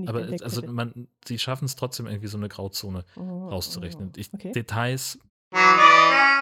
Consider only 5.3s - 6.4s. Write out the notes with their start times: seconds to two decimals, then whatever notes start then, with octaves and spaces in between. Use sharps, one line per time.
5.55 E3 F#3
5.77 E3 D5 D#5
6.10 C#4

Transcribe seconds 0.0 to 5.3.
nicht aber entdeckt also hätte. man, sie schaffen es trotzdem irgendwie so eine Grauzone Oh, rauszurechnen. oh, Ich, okay. Details